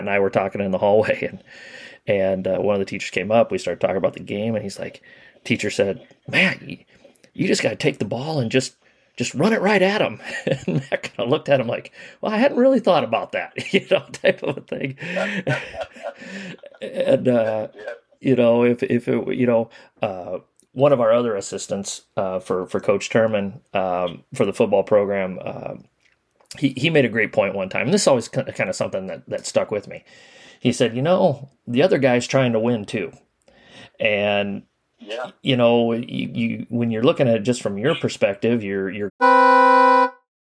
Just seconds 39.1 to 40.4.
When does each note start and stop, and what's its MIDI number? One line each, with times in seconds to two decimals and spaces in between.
39.21 40.04 60
39.21 40.04 71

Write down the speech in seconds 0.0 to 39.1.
and I were talking in the hallway, and and uh, one of the teachers came up. We started talking about the game, and he's like, teacher said, Matt, you, you just got to take the ball and just just run it right at him. And Matt kind of looked at him like, well, I hadn't really thought about that, you know, type of a thing. and, uh, you know, if, if it, you know, uh, one of our other assistants uh, for for Coach Turman um, for the football program, uh, he he made a great point one time, and this is always kind of something that that stuck with me. He said, "You know, the other guy's trying to win too, and yeah. you know, you, you when you're looking at it just from your perspective, you're you're